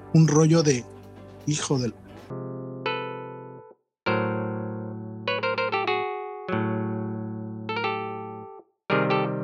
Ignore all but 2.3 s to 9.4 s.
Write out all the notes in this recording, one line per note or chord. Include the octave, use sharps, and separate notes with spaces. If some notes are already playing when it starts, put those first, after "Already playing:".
Already playing: C3 F3 G#3
A4 B4
A2 F#3 A#4 C5
B4 C#5
A#4 C5
A#4 C5
G4 A4
F#4 G#4
A2 F#3
A4
A#4
G4 A4
C3 D#3 G3 G#4 A#4
G4 A4